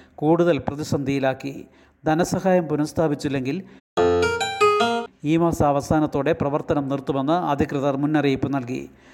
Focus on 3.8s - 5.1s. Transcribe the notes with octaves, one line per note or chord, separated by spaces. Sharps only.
F2
A#4
G5
G#4
A#3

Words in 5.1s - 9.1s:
ഈ മാസം അവസാനത്തോടെ പ്രവർത്തനം നിർത്തുമെന്ന് അധികൃതർ മുന്നറിയിപ്പ് നൽകി.